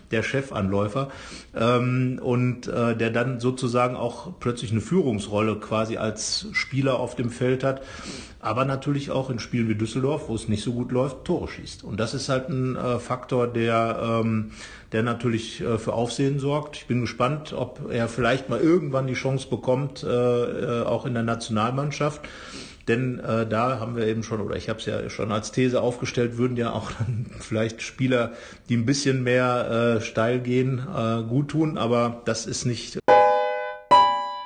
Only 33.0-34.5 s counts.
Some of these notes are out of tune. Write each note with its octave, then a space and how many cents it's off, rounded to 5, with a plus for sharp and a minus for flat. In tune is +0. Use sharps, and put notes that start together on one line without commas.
B4 +30 D5 +45 G#5 -5
D5 -15 G#5 -25 B5 +0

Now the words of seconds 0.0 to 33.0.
der Chefanläufer. Ähm, und äh, der dann sozusagen auch plötzlich eine Führungsrolle quasi als Spieler auf dem Feld hat, aber natürlich auch in Spielen wie Düsseldorf, wo es nicht so gut läuft, Tore schießt. Und das ist halt ein äh, Faktor, der, ähm, der natürlich äh, für Aufsehen sorgt. Ich bin gespannt, ob er vielleicht mal irgendwann die Chance bekommt, äh, äh auch in der Nationalmannschaft. Denn äh, da haben wir eben schon, oder ich habe es ja schon als These aufgestellt, würden ja auch dann vielleicht Spieler, die ein bisschen mehr äh, steil gehen, äh, gut tun, aber das ist nicht äh,